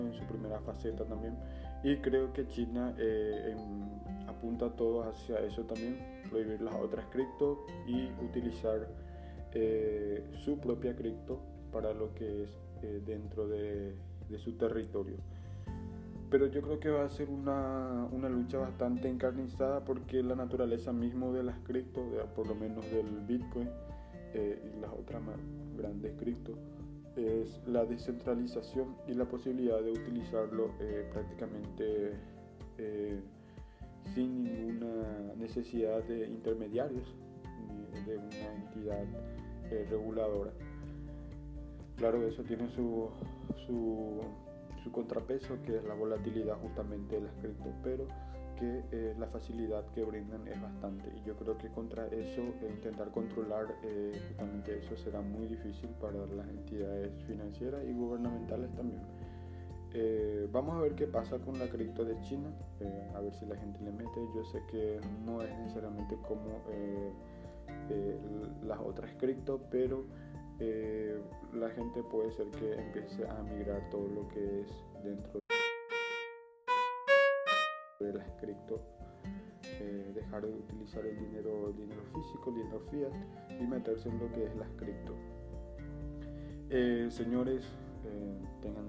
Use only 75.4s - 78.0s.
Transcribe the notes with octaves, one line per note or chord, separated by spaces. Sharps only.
A#4
A#4
B4
C#5
D#5